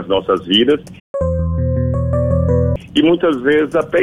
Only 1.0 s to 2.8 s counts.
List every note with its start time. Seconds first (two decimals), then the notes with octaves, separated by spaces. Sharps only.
1.14 C#5
1.21 E2 C5
1.39 E2
1.58 B2
1.76 B2
1.94 E2 C#5
2.13 B2 D5
2.31 E2 C#5
2.48 B2 B4